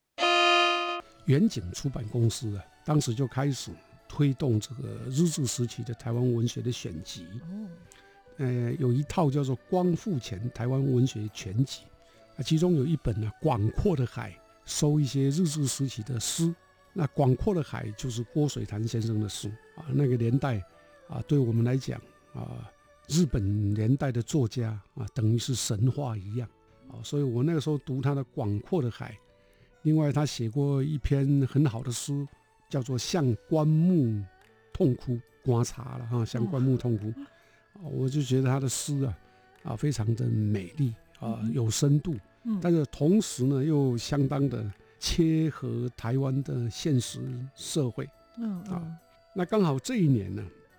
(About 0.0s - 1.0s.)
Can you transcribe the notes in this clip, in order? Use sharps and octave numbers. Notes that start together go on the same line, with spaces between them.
F4 D#5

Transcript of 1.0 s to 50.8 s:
远景出版公司啊，当时就开始推动这个日治时期的台湾文学的选集。哦。呃，有一套叫做《光复前台湾文学全集》，啊，其中有一本呢，《广阔的海》，收一些日治时期的诗。那《广阔的海》就是郭水潭先生的诗啊。那个年代啊，对我们来讲啊，日本年代的作家啊，等于是神话一样啊。所以我那个时候读他的《广阔的海》，另外他写过一篇很好的诗，叫做《向棺木痛哭》，观察了哈，《向棺木痛哭》。啊，我就觉得他的诗啊，啊，非常的美丽啊，有深度，嗯，但是同时呢，又相当的切合台湾的现实社会，嗯啊，那刚好这一年呢，